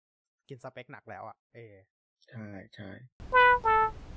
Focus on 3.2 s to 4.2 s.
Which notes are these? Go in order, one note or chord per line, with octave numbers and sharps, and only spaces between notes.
B4
A4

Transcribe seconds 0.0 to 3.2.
กินสเปคหนักแล้วอะ่ะ เออใช่ใช่